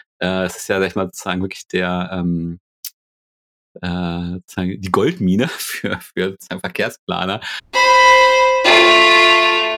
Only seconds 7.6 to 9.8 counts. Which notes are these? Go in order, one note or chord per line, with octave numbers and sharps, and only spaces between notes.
C5 B5
A3 F4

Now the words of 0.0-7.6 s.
Äh, es ist ja, sag ich mal, sozusagen wirklich der ähm, äh, die Goldmine für, für Verkehrsplaner